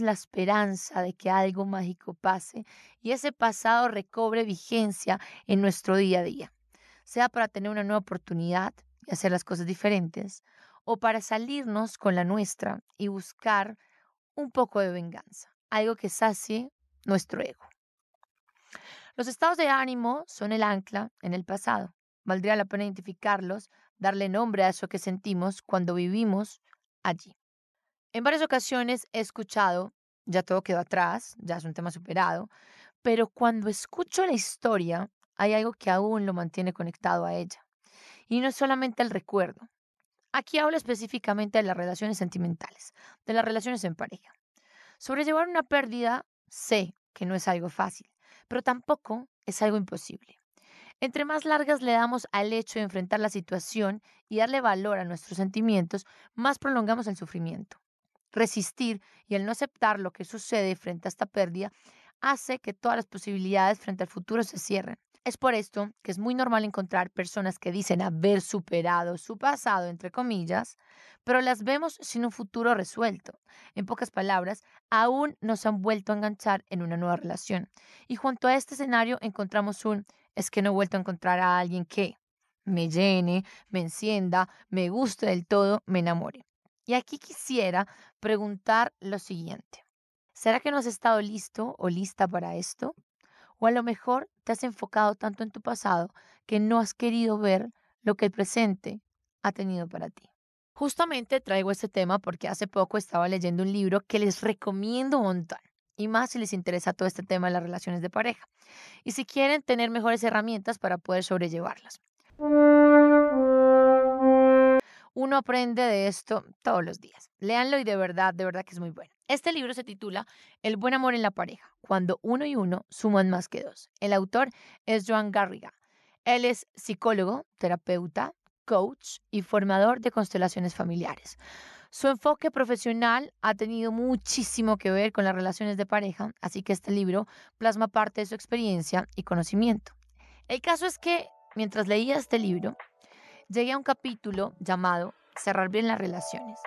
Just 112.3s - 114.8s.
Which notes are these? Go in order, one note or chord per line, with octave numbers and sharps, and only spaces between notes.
D4
C4
C4